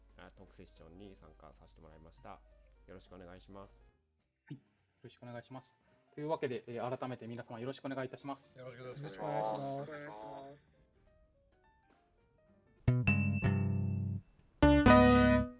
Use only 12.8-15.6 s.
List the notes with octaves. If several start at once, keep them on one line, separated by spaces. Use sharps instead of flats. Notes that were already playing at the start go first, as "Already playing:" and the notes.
B2
G2 C#3 G#3 E7
G2 C3 F3
C#2 D4
C#2 G#2 A3 B3 B4 D#5